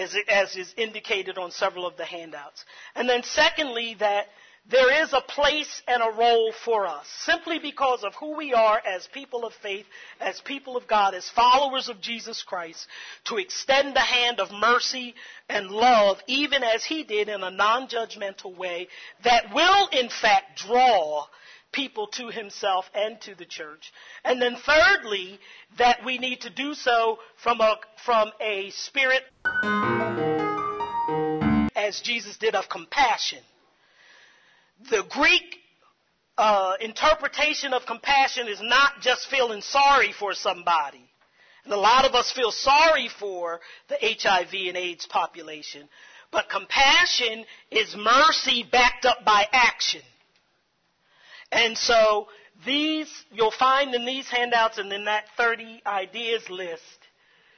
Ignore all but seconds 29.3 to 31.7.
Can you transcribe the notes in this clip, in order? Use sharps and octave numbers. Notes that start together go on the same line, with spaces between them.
F#6
G#3
A#2
E5
D#3
G#4
D6
A#5
D#3
D2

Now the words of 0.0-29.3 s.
as, as is indicated on several of the handouts. And then secondly, that there is a place and a role for us simply because of who we are as people of faith, as people of God, as followers of Jesus Christ, to extend the hand of mercy and love, even as He did in a non-judgmental way, that will in fact draw people to Himself and to the church. And then thirdly, that we need to do so from a, from a spirit,